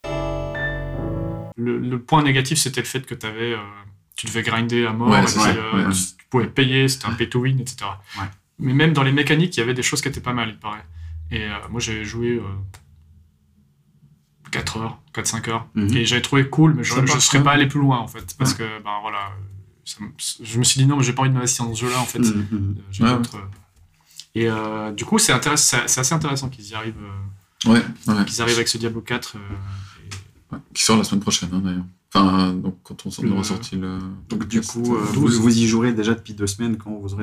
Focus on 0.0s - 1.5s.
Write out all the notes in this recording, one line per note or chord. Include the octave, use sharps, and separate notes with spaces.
F#1 D4 E4 G#4
F#1 A6
A2 E3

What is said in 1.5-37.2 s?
Le, le point négatif, c'était le fait que t'avais, euh, tu devais grinder à mort, Ouais, et puis, euh, tu, tu pouvais payer, c'était un pay to win, etc. Mais même dans les mécaniques, il y avait des choses qui étaient pas mal, il paraît. Et euh, moi, j'ai joué euh, 4 heures, 4-5 heures. Mhm. Et j'avais trouvé cool, mais je, je serais pas allé plus loin, en fait. Parce que, ben voilà, euh, ça je me suis dit non, mais j'ai pas envie de m'investir dans ce jeu-là, en fait. Mhm, mhm. Euh, Ouais, d'autres, euh, Et euh, du coup, c'est intéressant, c'est c'est assez intéressant qu'ils y arrivent, euh, Ouais, ouais. qu'ils arrivent avec ce Diablo 4. euh, et- Ouais, Qui sort la semaine prochaine, hein, d'ailleurs. Enfin, donc quand on sort- Le- aura sorti le. Donc, du coup, euh, vous, vous y jouerez déjà depuis deux semaines quand vous aurez